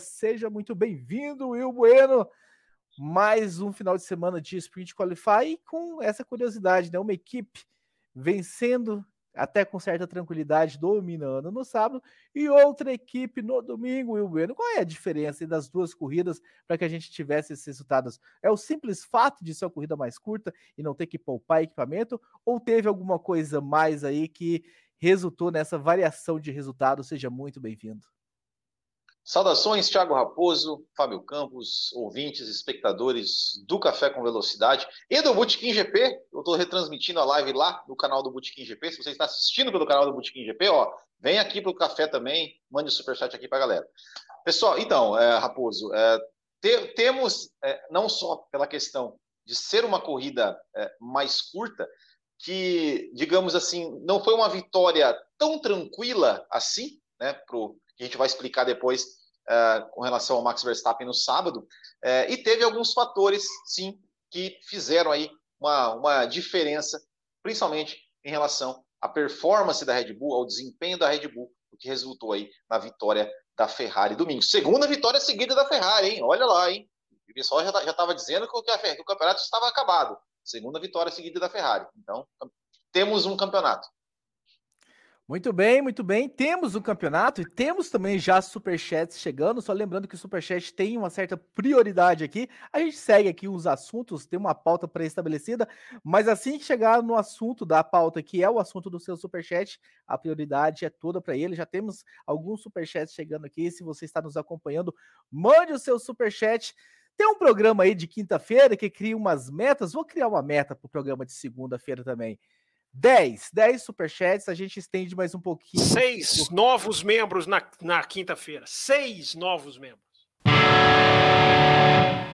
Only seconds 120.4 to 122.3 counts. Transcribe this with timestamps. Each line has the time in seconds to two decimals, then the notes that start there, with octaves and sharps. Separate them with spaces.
120.47 D3 F#3